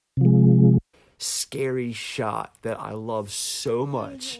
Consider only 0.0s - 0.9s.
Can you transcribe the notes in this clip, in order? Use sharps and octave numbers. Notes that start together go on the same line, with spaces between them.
C3 F3 G#3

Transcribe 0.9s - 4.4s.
scary shot that I love so much.